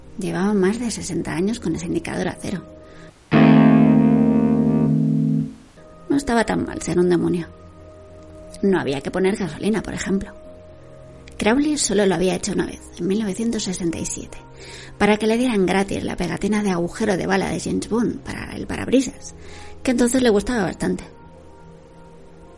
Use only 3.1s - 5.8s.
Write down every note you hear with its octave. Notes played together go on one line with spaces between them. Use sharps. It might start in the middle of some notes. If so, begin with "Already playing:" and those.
D#2 D#3 A3 C4